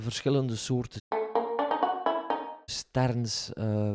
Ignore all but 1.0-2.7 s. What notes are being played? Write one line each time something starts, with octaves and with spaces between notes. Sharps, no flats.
A3
A#3
D4
D#4
F#4
E4
D#4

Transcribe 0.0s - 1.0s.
verschillende soorten